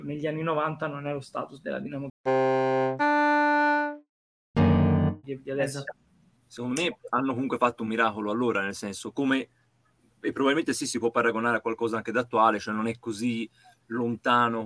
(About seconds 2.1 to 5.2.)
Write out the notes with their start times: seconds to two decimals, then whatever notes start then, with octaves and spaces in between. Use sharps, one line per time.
2.26 C3
3.00 D4
4.57 F#2 D3 D#3 A#3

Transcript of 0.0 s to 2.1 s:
negli anni 90 non è lo status della Dinamo